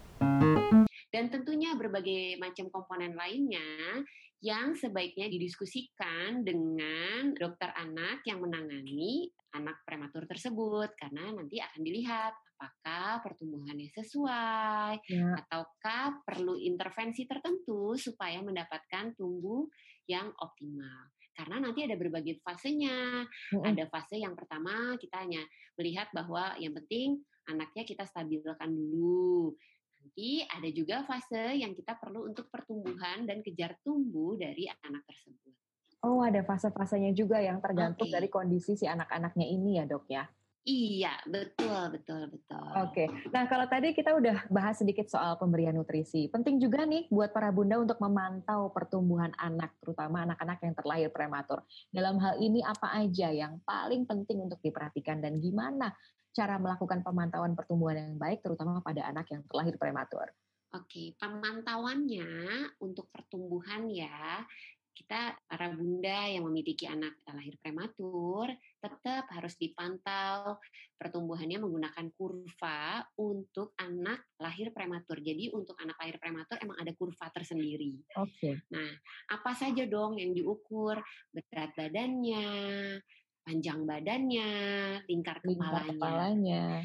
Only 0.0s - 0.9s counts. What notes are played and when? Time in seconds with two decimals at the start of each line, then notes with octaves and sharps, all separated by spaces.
0.21 C#3
0.41 D#3
0.56 G#4
0.71 A3